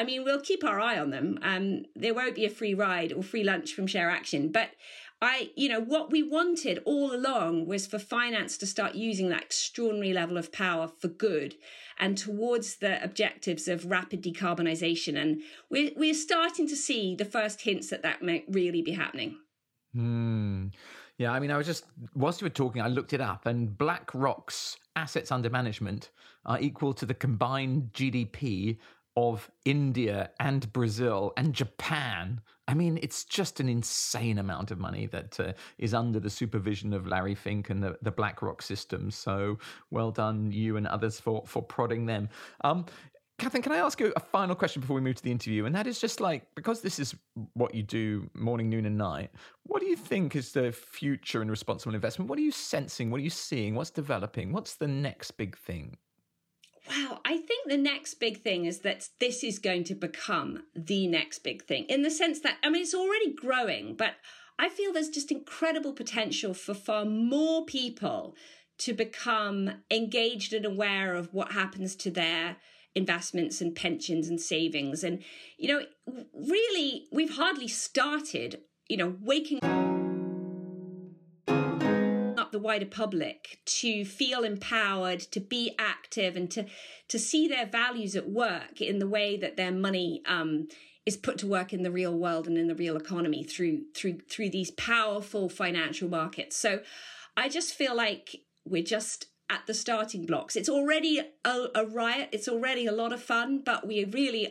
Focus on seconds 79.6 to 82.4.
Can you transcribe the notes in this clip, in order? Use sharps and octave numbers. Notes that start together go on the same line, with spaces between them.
E3 F#3 C#4 D#4 F#4
D3 E3 C4 F4 G#4
G#3 B3 C4 D#4